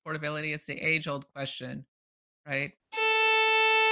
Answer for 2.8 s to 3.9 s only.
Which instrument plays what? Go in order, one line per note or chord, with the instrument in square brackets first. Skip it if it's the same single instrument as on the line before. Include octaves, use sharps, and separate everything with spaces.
[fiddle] A4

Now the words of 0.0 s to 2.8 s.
portability? It's the age old question, right?